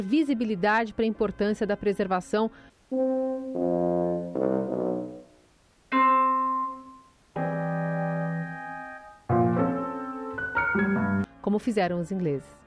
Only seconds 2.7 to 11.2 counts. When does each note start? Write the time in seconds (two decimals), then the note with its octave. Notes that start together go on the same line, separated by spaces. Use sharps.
2.92 C4
3.55 F2
4.35 C2
4.67 B1
5.92 C4
7.36 E3 G3 C4 G#4 D#5 G5 G#5
9.29 A#2 F3
9.56 C4 C#4 A4
10.38 F#6
10.55 A#5 F6 C#7
10.75 G3 G#6
10.96 G2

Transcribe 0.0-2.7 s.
visibilidade para a importância da preservação